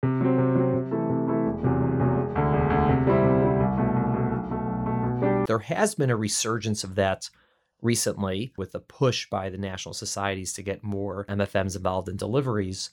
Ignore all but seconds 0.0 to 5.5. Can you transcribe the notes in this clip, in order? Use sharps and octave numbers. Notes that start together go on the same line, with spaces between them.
C3
F#3 C4
C3
F#3 C4
C3
E3 A3 E4 A4
C3
E3 A3 E4 A4
E1
E2 C3 F#3
E1
E2 C3 F#3
E1
D2 D3
E1
D2 D3
C3
G3 C4 E4
C3
G3 C4 E4
C2
B2 A3
C2
B2 A3
B1
B2 A3
B1
B2 A3
B2
G3 D4 G4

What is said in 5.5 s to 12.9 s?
There has been a resurgence of that recently with a push by the national societies to get more MFMs involved in deliveries.